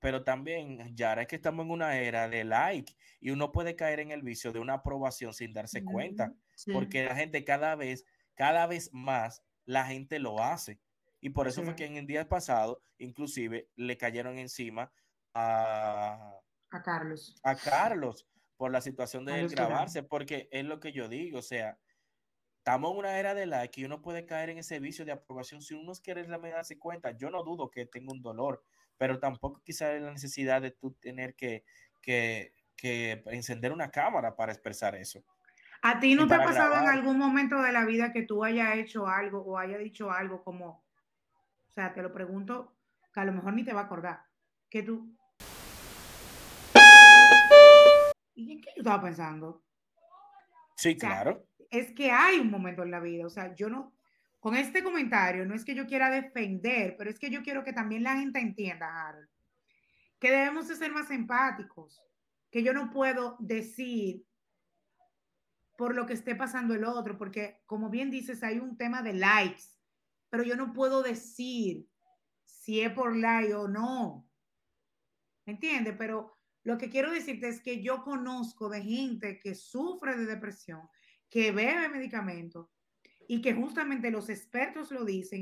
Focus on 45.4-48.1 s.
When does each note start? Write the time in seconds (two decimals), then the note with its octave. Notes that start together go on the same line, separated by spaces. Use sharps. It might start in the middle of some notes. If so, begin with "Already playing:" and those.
46.75 G#5
47.51 D5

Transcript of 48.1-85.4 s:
¿y en qué yo estaba pensando? Sí, claro. Es que hay un momento en la vida, o sea, yo no, con este comentario, no es que yo quiera defender, pero es que yo quiero que también la gente entienda, Harold, que debemos de ser más empáticos, que yo no puedo decir por lo que esté pasando el otro, porque como bien dices, hay un tema de likes, pero yo no puedo decir si es por like o no. ¿Me entiendes? Pero lo que quiero decirte es que yo conozco de gente que sufre de depresión, que bebe medicamentos y que justamente los expertos lo dicen,